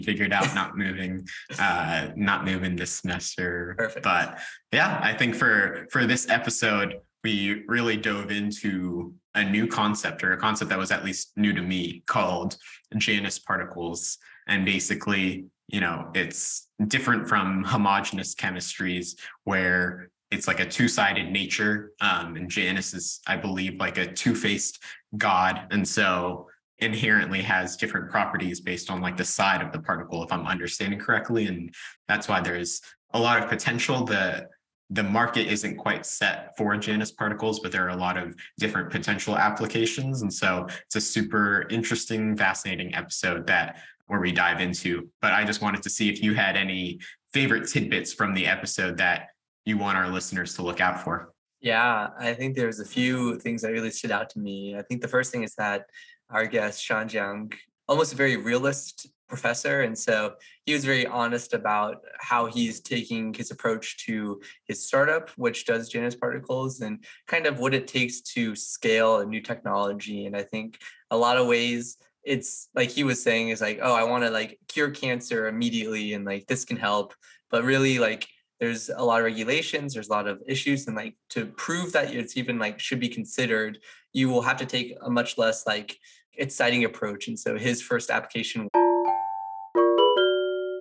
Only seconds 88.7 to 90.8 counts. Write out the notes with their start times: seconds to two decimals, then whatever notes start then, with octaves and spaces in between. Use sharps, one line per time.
88.74 F4 D5 A5 A#5
89.05 G5 A5
89.75 F4 A#4 D5 C#6
89.98 G#4 B4 B5 F#7
90.16 F#4 D5 F6 G7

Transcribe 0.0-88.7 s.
figured out, not moving, uh, not moving this semester. Perfect. But yeah, I think for for this episode, we really dove into a new concept or a concept that was at least new to me called Janus particles. And basically, you know, it's different from homogeneous chemistries where it's like a two-sided nature. Um, and Janus is, I believe, like a two-faced god. And so inherently has different properties based on like the side of the particle if i'm understanding correctly and that's why there's a lot of potential the the market isn't quite set for Janus particles, but there are a lot of different potential applications. And so it's a super interesting, fascinating episode that where we dive into. But I just wanted to see if you had any favorite tidbits from the episode that you want our listeners to look out for. Yeah, I think there's a few things that really stood out to me. I think the first thing is that our guest, Shan Jiang, almost a very realist professor. And so he was very honest about how he's taking his approach to his startup, which does Janus particles, and kind of what it takes to scale a new technology. And I think a lot of ways it's like he was saying is like, oh, I want to like cure cancer immediately and like this can help. But really like there's a lot of regulations there's a lot of issues and like to prove that it's even like should be considered you will have to take a much less like exciting approach. And so his first application